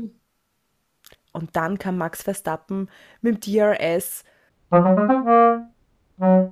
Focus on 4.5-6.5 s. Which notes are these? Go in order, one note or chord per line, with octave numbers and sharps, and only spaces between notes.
F3
F#3
G#3
C4
A#3
F#3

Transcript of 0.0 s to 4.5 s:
Mhm. Und dann kam Max Verstappen mit dem DRS